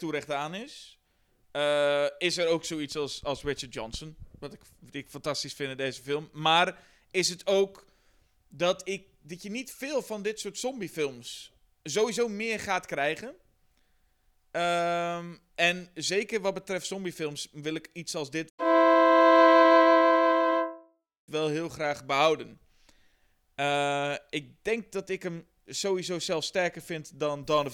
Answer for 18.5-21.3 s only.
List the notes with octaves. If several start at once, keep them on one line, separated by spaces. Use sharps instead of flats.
E4 C5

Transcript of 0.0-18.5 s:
toe recht aan is. eh, is er ook zoiets als, als Richard Johnson. Wat ik, wat ik fantastisch vind in deze film. Maar is het ook dat, ik, dat je niet veel van dit soort zombiefilms sowieso meer gaat krijgen. Ehm, en zeker wat betreft zombiefilms wil ik iets als dit